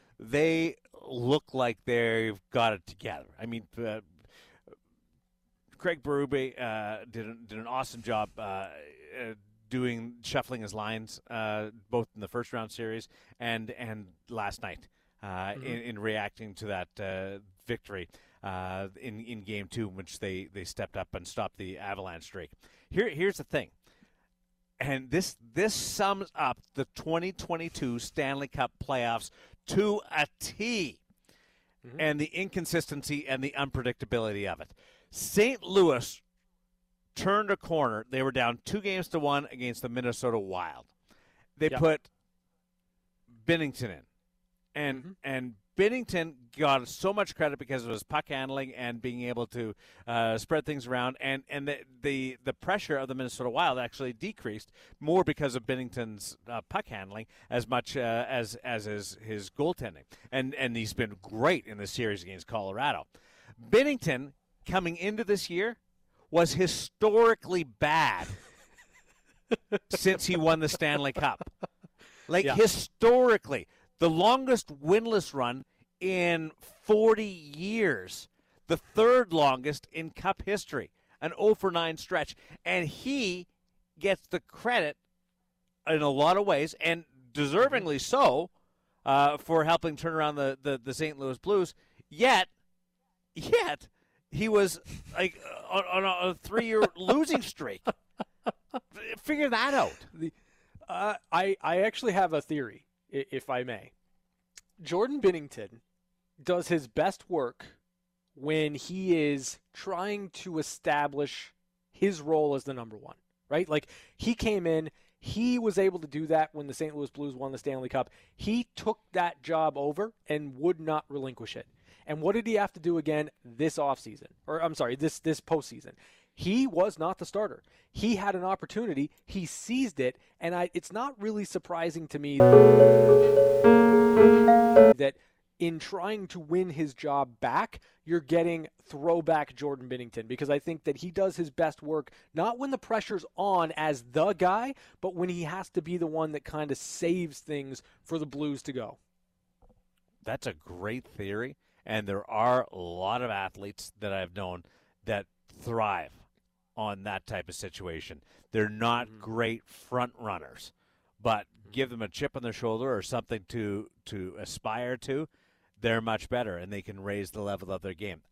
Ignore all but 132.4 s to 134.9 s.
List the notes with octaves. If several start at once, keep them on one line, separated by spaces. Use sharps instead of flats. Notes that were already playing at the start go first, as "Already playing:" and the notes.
Already playing: B2 B3 C#5
A3 G#4
C#5
G#4
C#5
A#3 G#4
G#4
A3
A#3 G#4
F5
A3 C#5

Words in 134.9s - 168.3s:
that in trying to win his job back, you're getting throwback Jordan Binnington because I think that he does his best work not when the pressure's on as the guy, but when he has to be the one that kind of saves things for the Blues to go. That's a great theory. And there are a lot of athletes that I've known that thrive on that type of situation. They're not mm-hmm. great front runners, but give them a chip on their shoulder or something to to aspire to, they're much better and they can raise the level of their game.